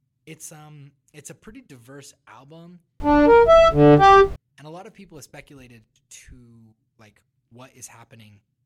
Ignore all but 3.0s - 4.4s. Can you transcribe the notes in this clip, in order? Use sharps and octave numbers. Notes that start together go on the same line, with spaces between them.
D4
A#4
E5
D3
G4